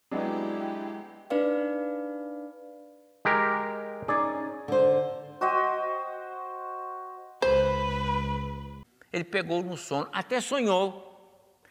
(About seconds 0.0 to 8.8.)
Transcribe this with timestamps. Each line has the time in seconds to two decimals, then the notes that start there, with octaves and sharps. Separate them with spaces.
0.11 F#3 G#3 B3 D4 E4 G4
1.30 D4 D#4 B4 D5 F5
3.25 G#3 G4 A#4
4.08 C#4 D#4 G#4 D5
4.68 D3 C5
5.41 F#4 C5 D#5 G5
7.42 C#2 B4 C5